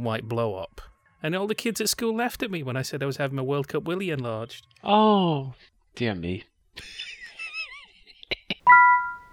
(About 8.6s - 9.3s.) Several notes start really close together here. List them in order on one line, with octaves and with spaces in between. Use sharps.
B5 B6 F6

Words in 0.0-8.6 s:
white blow up. And all the kids at school laughed at me when I said I was having my World Cup Willie enlarged. Oh, dear me.